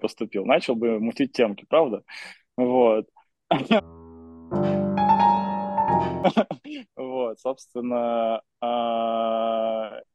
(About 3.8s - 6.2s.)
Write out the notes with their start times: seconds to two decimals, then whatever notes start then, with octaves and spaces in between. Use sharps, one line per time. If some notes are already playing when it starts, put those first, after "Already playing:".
Already playing: E2
4.51 G2 D3 F3
4.97 G#5
5.09 A5
5.20 G#5 A#5
5.78 A5
5.88 F2 C3 D#3 F#3 G#5 A#5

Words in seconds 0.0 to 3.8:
поступил? Начал бы мутить темки, правда? Вот.